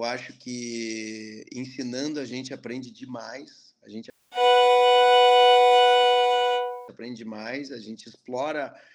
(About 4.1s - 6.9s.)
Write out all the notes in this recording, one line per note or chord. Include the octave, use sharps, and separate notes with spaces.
B4 F#5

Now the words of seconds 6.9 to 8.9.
aprende mais, a gente explora